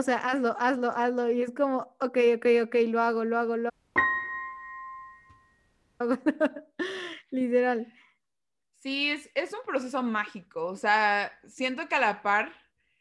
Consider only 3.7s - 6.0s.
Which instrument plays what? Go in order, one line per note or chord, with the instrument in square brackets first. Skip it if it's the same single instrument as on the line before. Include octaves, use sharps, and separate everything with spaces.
[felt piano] C6 A#6